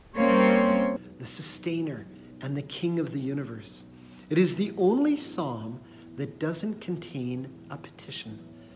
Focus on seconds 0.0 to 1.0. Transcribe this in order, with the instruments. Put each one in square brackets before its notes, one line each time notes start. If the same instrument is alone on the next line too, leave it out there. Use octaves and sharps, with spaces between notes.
[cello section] G3 A#3 C4 C#4 C5 C#5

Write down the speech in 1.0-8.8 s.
the Sustainer, and the King of the universe. It is the only psalm that doesn't contain a petition.